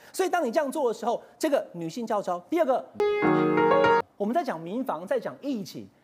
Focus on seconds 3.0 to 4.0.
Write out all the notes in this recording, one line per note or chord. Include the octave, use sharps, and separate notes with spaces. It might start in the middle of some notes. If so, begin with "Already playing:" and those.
Already playing: G#4
D#3 F#3 A#3
A#4
C#5
A#4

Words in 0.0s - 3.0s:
所以当你这样做的时候，这个女性教招。第二个，